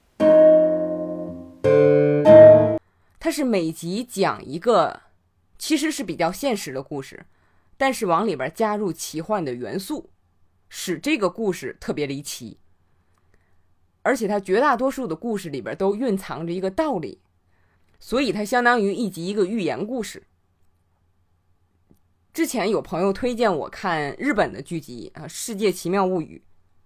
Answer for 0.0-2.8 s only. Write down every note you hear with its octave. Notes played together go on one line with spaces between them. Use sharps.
F2 D#4 C#5
D3 C5
D#2 A2 F3 E4 D#5 A5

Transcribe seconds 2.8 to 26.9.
它是每集讲一个其实是比较现实的故事，但是往里边加入奇幻的元素，使这个故事特别离奇。而且它绝大多数的故事里边都蕴藏着一个道理，所以它相当于一集一个寓言故事。之前有朋友推荐我看日本的剧集啊，《世界奇妙物语》，